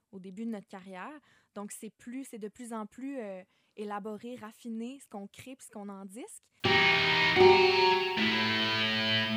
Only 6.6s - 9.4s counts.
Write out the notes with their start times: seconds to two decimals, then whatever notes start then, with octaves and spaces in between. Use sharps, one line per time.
6.65 E3 D#4 G4
7.36 F#4 G4 F#5 A#5
8.18 A3 E4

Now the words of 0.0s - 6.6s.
au début de notre carrière. Donc, c'est plus, c'est de plus en plus euh, élaboré, raffiné, ce qu'on crée puis ce qu'on en disque.